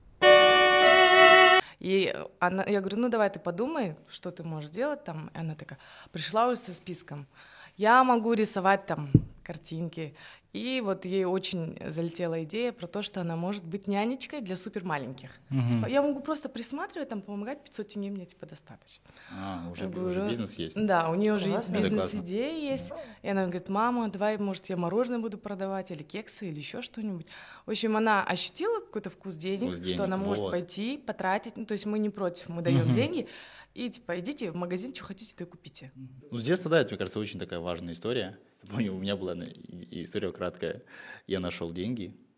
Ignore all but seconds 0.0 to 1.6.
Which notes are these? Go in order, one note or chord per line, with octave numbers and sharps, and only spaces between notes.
F#4 D5
E5
E5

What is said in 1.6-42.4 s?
И она, я говорю, ну давай ты подумай, что ты можешь делать там. И она такая, пришла уже со списком. Я могу рисовать там картинки. И вот ей очень залетела идея про то, что она может быть нянечкой для супер маленьких. Типа, я могу просто присматривать, там, помогать, 500 тенге мне типа достаточно. А, уже, Я уже говорю, бизнес есть. Да, у нее уже. Это бизнес-идея есть. И она говорит, мама, давай, может, я мороженое буду продавать, или кексы, или еще что-нибудь. В общем, она ощутила какой-то вкус денег, Вкус денег, что она может вот. пойти, потратить. Ну, то есть мы не против, мы даем деньги. И типа, идите в магазин, что хотите, то и купите. Ну, с детства, да, это, мне кажется, очень такая важная история. Я помню, у меня была история краткая. Я нашел деньги,